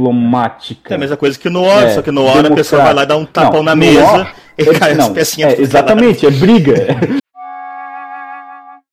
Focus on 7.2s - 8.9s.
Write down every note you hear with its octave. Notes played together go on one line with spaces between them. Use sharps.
C#4 F#5 D6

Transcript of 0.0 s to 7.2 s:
diplomática. É a mesma coisa que no War, É, só que no War a pessoa vai lá e dá um tapão Não, na mesa War, e é- cai não, as pecinhas. é, exatamente, é briga.